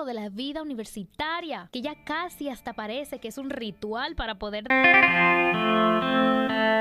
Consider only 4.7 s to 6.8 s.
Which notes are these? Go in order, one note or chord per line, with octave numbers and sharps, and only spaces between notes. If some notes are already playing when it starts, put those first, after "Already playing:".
Already playing: C4
F4
G4
F3 F4
A3
C4
A3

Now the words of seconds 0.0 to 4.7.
de la vida universitaria, que ya casi hasta parece que es un ritual para poder